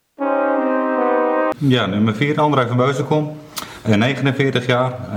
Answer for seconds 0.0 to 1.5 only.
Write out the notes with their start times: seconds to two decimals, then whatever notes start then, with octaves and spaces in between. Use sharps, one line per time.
0.20 C#4 D#4 G4 C5
0.58 C4
0.98 B3